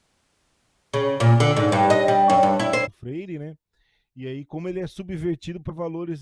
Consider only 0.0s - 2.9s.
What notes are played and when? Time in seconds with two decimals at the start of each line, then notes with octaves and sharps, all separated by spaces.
0.94 C#3
1.20 A#2
1.40 D3
1.57 G#2
1.72 G2
1.90 D#5
2.08 G3
2.30 F#2
2.43 G2
2.59 E4
2.73 C5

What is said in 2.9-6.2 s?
Freire, né? E aí, como ele é subvertido por valores